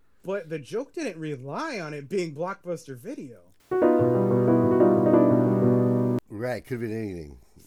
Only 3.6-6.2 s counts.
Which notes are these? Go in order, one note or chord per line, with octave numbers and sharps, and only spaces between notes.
F#4
B3 D#4 F4
B2
G3
B2
B3 E4 F#4
B2
F#4
G3 D#4 F4
B2
D#4
B3 D4 E4
B2
G3
B2